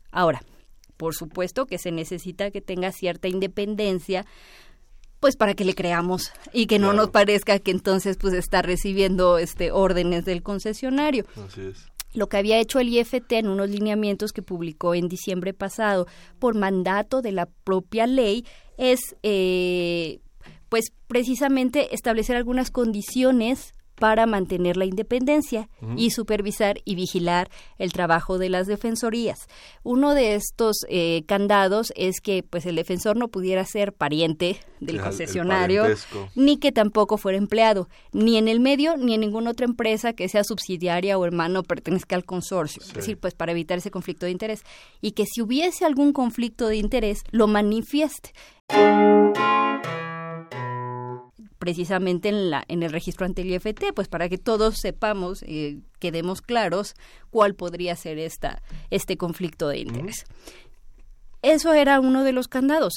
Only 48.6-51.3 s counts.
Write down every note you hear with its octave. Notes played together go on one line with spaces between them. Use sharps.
G#3 D4 F5 G#5
A3 C#4 F4
E3
B2